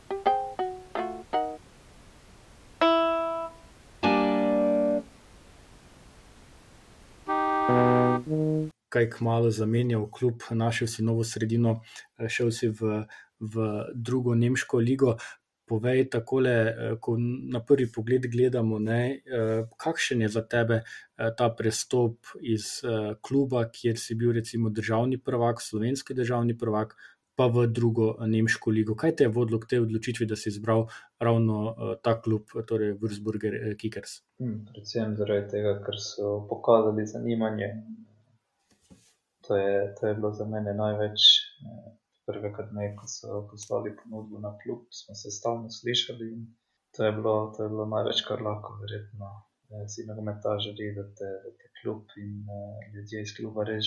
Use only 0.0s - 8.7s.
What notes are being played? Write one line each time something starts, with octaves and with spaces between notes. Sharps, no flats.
G4
G#4 C5 G5
F#4
A3 F4 F#4
D#4 A#4 F#5
E4
G3 A#3 D4 D5 G#5 A5
D#4 G4
B2
D#3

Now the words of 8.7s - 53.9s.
kaj kmalo zamenjal klub, našel si novo sredino, šel si v, v drugo nemško ligo povej takole, eh, ko na prvi pogled gledamo, ne, eh, kakšen je za tebe eh, ta prestop iz kluba, kjer si bil recimo državni prvak, slovenski državni prvak, pa v drugo nemško ligo. Kaj te je vodilo k tej odločitvi, da si izbral ravno ta klub, torej Würzburger Kickers? Hmm, predvsem zaradi tega, ker so pokazali zanimanje. To je, to je bilo za mene največ prvega dne, ko so poslali ponudbo na klub, smo se stalno slišali in to je bilo, to je bilo največ, kar lahko, verjetno. Eh, si nogometa želi, da te, da te klub in uh, ljudje iz kluba res